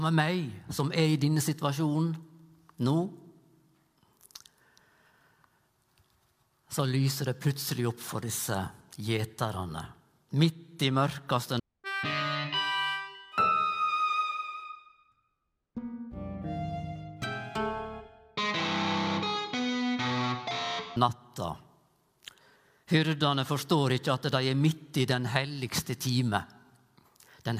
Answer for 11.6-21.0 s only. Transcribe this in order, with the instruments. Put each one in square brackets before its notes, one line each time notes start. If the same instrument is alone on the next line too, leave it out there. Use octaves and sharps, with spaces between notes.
[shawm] G4
[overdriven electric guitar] D3 [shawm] D#5
[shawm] G4 [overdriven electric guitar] B5
[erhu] D#6 [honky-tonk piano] E6
[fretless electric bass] A#3 B3
[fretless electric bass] B1 F2 [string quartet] G3 D4
[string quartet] G#2 F5 [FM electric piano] D#3
[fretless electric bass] B2 G#3 [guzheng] E5 G5 [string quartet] F5 G#5
[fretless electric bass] D1 [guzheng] A3
[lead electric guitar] G#3
G2 E3
G#4
B3
B2
A4 F5